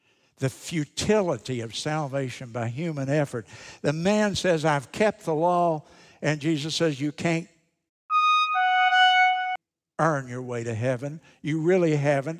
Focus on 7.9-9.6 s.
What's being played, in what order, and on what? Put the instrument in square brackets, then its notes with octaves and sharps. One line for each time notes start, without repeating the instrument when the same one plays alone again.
[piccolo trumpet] D#6
F#5
F#5